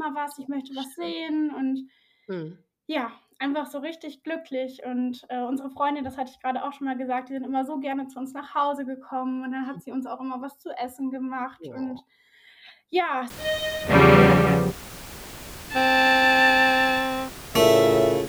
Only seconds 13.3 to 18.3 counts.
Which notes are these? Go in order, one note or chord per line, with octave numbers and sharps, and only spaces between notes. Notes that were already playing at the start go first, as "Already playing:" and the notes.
D#5
E2 C#3 F3 G3 B3
C4 A5
A2 C#3 A3 F4 A#4 D5 E5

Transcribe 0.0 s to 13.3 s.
mal was, ich möchte was sehen. Und mhm. ja, einfach so richtig glücklich. Und äh, unsere Freundin, das hatte ich gerade auch schon mal gesagt, die sind immer so gerne zu uns nach Hause gekommen. Und dann hat sie uns auch immer was zu essen gemacht. Ja. Und ja,